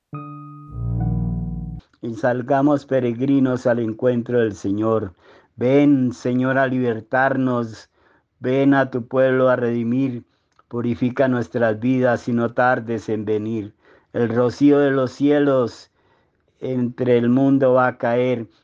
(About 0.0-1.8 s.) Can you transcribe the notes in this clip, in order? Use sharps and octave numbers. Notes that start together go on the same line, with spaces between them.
D3 D#6
A#1
D#3 F#5